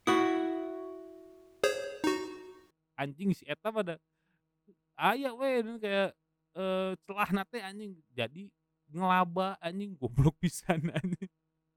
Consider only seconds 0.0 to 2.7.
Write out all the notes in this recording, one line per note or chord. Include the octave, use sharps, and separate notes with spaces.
E4 F#4 D#6
G#4 C5 C#5
D#4 F#4